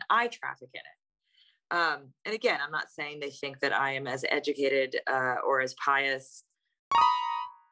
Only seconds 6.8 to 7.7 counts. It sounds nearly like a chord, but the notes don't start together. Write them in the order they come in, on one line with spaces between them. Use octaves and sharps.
C#6 A#5 D#6 B5